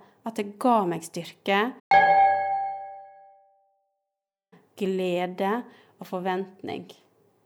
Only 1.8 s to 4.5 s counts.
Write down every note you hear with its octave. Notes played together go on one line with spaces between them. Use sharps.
D5 G5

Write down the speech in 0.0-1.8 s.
at det ga meg styrke,